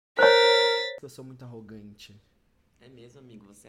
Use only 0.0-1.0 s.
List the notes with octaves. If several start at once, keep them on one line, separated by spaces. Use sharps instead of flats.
A#4 C5 C#5 A6 B6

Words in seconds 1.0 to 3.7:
que eu sou muito arrogante. É mesmo, amigo? Você